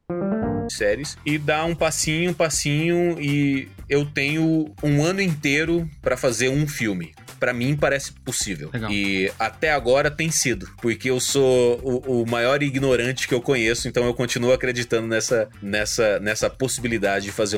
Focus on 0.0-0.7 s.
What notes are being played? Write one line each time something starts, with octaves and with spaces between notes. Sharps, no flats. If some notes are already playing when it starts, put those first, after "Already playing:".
F3
G3
A3
A1 G2 D3 A#3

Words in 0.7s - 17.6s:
séries, e dar um passinho, passinho, e eu tenho um ano inteiro para fazer um filme para mim parece possível. Legal. E até agora tem sido, porque eu sou o, o, maior ignorante que eu conheço, então eu continuo acreditando nessa, nessa, nessa possibilidade de fazer